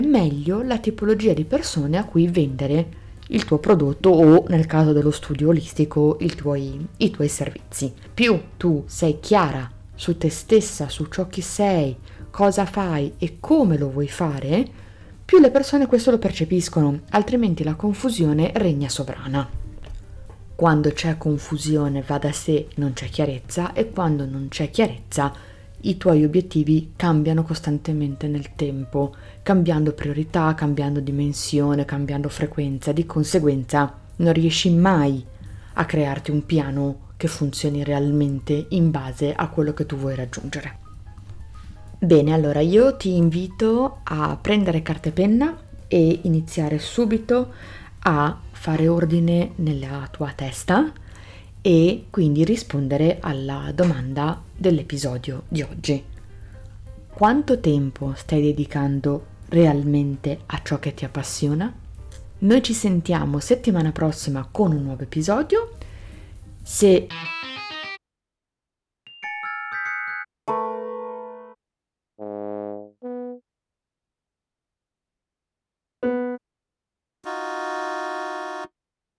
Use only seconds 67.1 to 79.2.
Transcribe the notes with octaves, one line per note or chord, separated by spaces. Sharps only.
E3
E4
C4
G#4
D#4
G4
F7
G#5 A6 C#7 D7
E6 F6 G#6 A6
D#6 G6 A6 B6
D#6 F#6 G#6 C7 C#7
F#6 G#6
A3 A#4 B4
G#2
B3
B3
D#4 F4 F#4